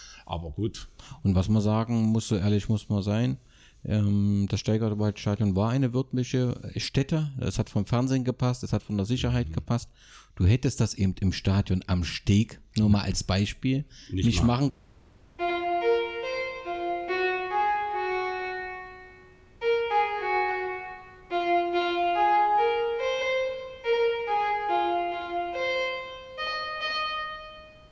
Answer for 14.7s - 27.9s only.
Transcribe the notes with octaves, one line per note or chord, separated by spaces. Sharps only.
F4
A#4
C5
F4
F#4
G#4
F#4
A#4
G#4
F#4
F4
F4
G#4
A#4
C5
A#4
G#4
F4
F4
C5
D#5
D#5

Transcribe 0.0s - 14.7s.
Aber gut, Und was man sagen muss, so ehrlich muss man sein, Ähm, das Steigerwaldstadion war eine württembergische Stätte. Es hat vom Fernsehen gepasst, es hat von der Sicherheit gepasst. Du hättest das eben im Stadion am Steg, nur mal als Beispiel, nicht, Nicht machen,